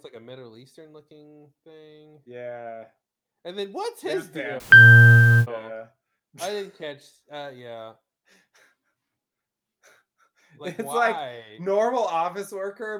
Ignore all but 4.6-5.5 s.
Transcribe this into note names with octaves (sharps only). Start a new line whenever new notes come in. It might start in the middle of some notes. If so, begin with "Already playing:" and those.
A#2 G6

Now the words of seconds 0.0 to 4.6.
like a Middle Eastern looking thing. Yeah. And then what's his There's